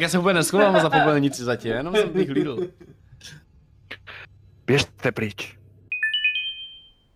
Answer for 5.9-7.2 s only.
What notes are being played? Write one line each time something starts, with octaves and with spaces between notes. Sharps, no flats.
D#7
A6
F#7
D#7
G7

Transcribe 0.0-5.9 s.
já se vůbec neschovám za popelnici zatím, jenom jsem vyhlídl. Běžte pryč.